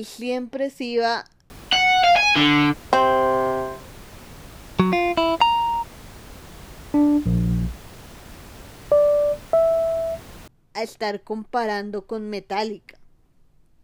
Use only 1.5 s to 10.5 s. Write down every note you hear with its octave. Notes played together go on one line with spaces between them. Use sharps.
F#5
F5
G#5
D3
C3 C4 C5 C6
F#3
F4
E4
A#5
D4
A#1
D5
E5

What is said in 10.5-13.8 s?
a estar comparando con Metallica.